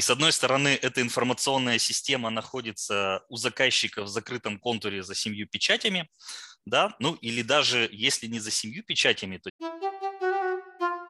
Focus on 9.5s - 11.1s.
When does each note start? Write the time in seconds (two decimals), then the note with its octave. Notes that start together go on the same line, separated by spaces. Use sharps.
9.60 E4
9.80 G4
10.00 G4
10.19 F#4
10.30 G4
10.41 F#4
10.79 F4